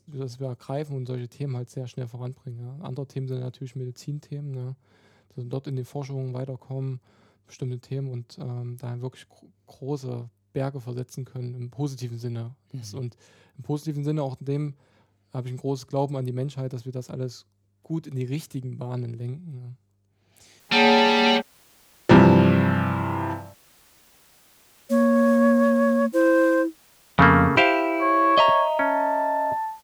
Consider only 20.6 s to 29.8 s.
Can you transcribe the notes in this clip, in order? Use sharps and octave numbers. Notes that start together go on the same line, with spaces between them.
G3 A#3 G#4 C#5 F#5 A5
G2 C3 E3 F3
A#3 C#5
E4 C5
F2 C#3 A3 A#3
E4 G4 C5 F5
C#5
D#5 E5 A#5
C#4 A5